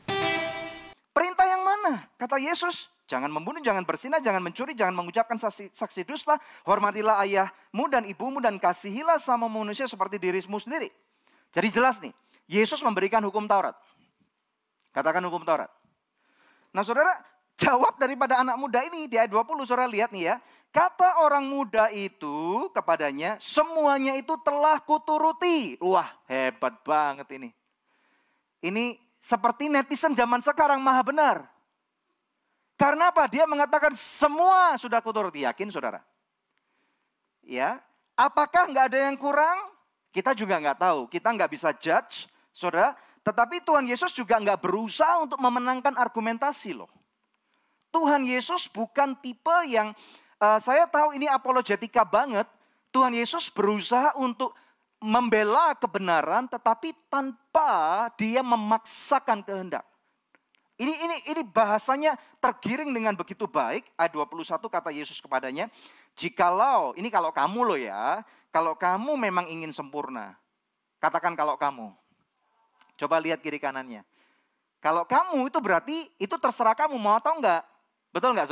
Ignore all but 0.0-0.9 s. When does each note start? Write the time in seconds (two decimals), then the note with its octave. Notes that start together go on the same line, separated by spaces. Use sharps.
0.10 G4
0.22 E4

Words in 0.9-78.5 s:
perintah yang mana? Kata Yesus, jangan membunuh, jangan bersinah, jangan mencuri, jangan mengucapkan saksi, saksi dusta, hormatilah ayahmu dan ibumu dan kasihilah sama manusia seperti dirimu sendiri. Jadi jelas nih, Yesus memberikan hukum Taurat. Katakan hukum Taurat. Nah saudara, jawab daripada anak muda ini di ayat 20 saudara lihat nih ya. Kata orang muda itu kepadanya, semuanya itu telah kuturuti. Wah, hebat banget ini. Ini seperti netizen zaman sekarang maha benar. Karena apa? Dia mengatakan semua sudah kuturuti. Yakin saudara? Ya, apakah nggak ada yang kurang? Kita juga nggak tahu. Kita nggak bisa judge, saudara. Tetapi Tuhan Yesus juga nggak berusaha untuk memenangkan argumentasi loh. Tuhan Yesus bukan tipe yang uh, saya tahu ini apologetika banget. Tuhan Yesus berusaha untuk membela kebenaran tetapi tanpa dia memaksakan kehendak. Ini ini ini bahasanya tergiring dengan begitu baik. Ayat 21 kata Yesus kepadanya, "Jikalau ini kalau kamu loh ya, kalau kamu memang ingin sempurna." Katakan kalau kamu. Coba lihat kiri kanannya. Kalau kamu itu berarti itu terserah kamu mau atau enggak. Betul enggak